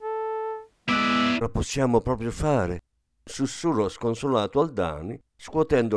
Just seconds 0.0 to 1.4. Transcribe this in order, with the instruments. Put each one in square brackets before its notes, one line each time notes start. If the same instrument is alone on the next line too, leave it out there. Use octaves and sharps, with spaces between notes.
[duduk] A4
[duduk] G#3 [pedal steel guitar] B3 F#6 [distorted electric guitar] E4 D5 [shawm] E5